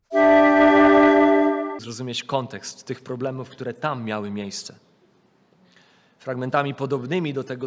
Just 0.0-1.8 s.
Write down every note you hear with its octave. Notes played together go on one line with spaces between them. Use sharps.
D4 G4 E5